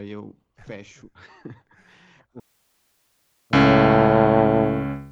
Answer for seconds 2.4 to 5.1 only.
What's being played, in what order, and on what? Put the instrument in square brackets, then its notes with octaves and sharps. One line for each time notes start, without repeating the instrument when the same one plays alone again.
[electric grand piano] C#2 C#4 [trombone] A2